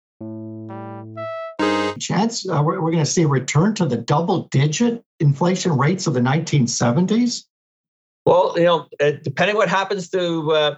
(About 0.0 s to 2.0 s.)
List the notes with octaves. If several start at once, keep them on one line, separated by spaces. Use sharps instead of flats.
A2
G3
E5
G2 D#4 G#4 A#4 C5 G#6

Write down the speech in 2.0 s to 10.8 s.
chance uh, we're, we're going to see a return to the double digit inflation rates of the 1970s? Well, you know, uh, depending what happens to uh,